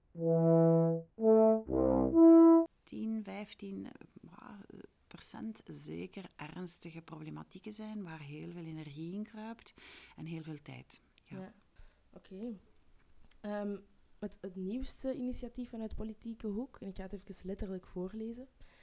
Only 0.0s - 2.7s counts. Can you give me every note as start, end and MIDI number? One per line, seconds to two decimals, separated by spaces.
0.18 0.95 52
1.21 1.54 57
1.68 2.06 36
2.13 2.58 64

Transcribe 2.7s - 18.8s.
10, 15 procent zeker ernstige problematieken zijn waar heel veel energie in kruipt en heel veel tijd. Ja, oké. Okay. Ehm, het, het, nieuwste initiatief vanuit politieke hoek, en ik ga het even letterlijk voorlezen.